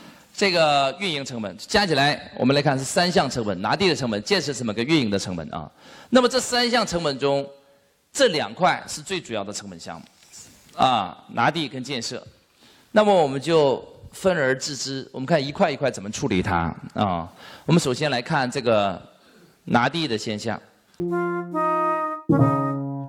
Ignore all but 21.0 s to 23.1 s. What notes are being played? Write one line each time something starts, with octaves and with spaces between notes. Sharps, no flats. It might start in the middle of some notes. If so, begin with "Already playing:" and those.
Already playing: F3
F4
D#4
D#3 C#4
C#3 D#4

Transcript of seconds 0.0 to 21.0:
这个运营成本加起来，我们来看是三项成本：拿地的成本、建设成本跟运营的成本啊。那么这三项成本中，这两块是最主要的成本项目，啊，拿地跟建设，那么我们就分而治之。我们看一块一块怎么处理它啊？我们首先来看这个拿地的现象，